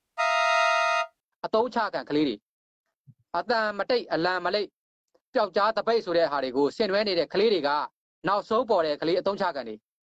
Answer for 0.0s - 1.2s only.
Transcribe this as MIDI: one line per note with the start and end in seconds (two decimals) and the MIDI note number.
0.18 1.01 76
0.18 1.01 77
0.18 1.01 82
0.18 1.01 87